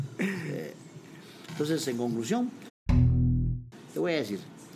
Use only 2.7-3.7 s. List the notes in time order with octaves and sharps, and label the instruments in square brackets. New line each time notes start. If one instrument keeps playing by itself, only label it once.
[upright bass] E1 B2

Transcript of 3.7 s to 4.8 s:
te voy a decir,